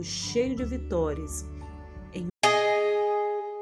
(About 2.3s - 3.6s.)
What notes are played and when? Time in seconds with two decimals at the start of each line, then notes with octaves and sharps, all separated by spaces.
2.43 G#4 D#5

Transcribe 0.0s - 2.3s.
cheio de vitórias. Em